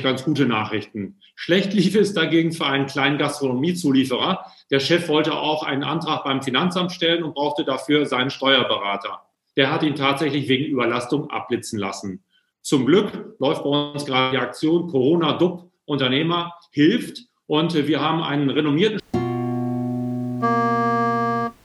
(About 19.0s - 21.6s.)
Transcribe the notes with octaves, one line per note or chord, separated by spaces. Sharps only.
B2 F4
A#3